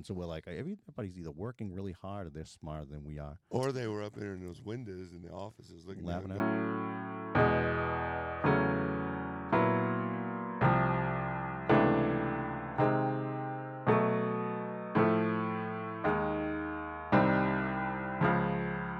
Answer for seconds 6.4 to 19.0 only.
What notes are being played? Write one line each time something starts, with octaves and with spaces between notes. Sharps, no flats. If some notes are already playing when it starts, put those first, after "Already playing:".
Already playing: A2 F#3 A3 C#4
E2 B2 G#3
E2 C#3 F#3 A3 C#4
A#2 F#3 B3 E4
C2 C3 F3
C#2 C3 E3 A3 D4
C3 D#3 G#3 C4
B2 F#3 A3
A2 F3 A3
D#2 D#3 G#3
C2 C3 D#3 G3 C4
C#2 C#3 F3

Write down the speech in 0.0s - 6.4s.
So we're like, everybody's either working really hard or they're smarter than we are. or they were up there in those windows in the offices looking Laughing down at